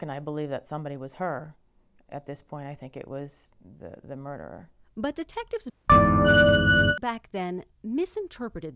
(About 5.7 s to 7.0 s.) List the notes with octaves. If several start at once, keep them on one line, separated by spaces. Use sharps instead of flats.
G1 E2 G#2 D5
F#6